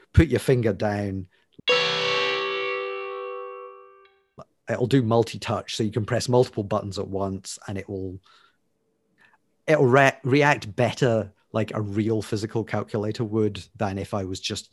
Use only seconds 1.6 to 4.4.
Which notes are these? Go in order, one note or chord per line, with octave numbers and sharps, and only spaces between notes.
G4 B4 C#5 C#6 E6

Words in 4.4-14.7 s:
it'll do multi-touch, so you can press multiple buttons at once, and it will it'll re- react better like a real physical calculator would than if I was just